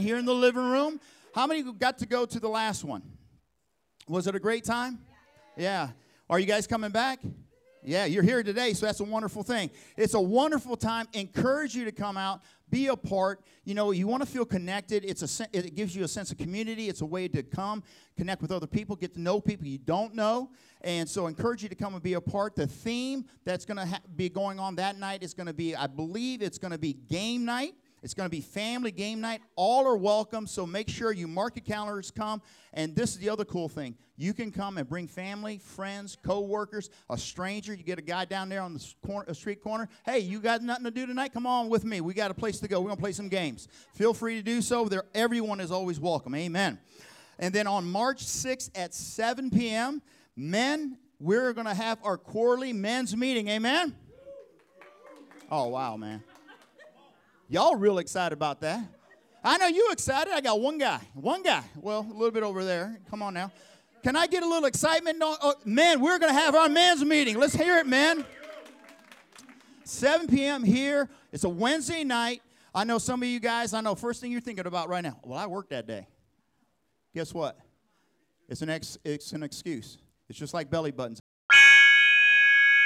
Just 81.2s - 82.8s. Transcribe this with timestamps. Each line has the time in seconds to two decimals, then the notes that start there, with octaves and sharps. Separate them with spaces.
81.50 F6 G#6 C#7 D#7 F#7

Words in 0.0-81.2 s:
Here in the living room. How many got to go to the last one? Was it a great time? Yeah. Are you guys coming back? Yeah, you're here today, so that's a wonderful thing. It's a wonderful time. Encourage you to come out, be a part. You know, you want to feel connected. It's a it gives you a sense of community. It's a way to come connect with other people, get to know people you don't know, and so encourage you to come and be a part. The theme that's going to ha- be going on that night is going to be, I believe, it's going to be game night. It's going to be family game night. All are welcome, so make sure you mark your calendars, come. And this is the other cool thing. You can come and bring family, friends, co-workers, a stranger. You get a guy down there on the corner, street corner. Hey, you got nothing to do tonight? Come on with me. We got a place to go. We're going to play some games. Feel free to do so. There, everyone is always welcome. Amen. And then on March 6th at 7 p.m., men, we're going to have our quarterly men's meeting. Amen. Oh, wow, man. Y'all real excited about that. I know you excited. I got one guy. One guy. Well, a little bit over there. Come on now. Can I get a little excitement? Oh, man, we're going to have our men's meeting. Let's hear it, man. 7 p.m. here. It's a Wednesday night. I know some of you guys, I know first thing you're thinking about right now, well, I worked that day. Guess what? It's an, ex, it's an excuse. It's just like belly buttons.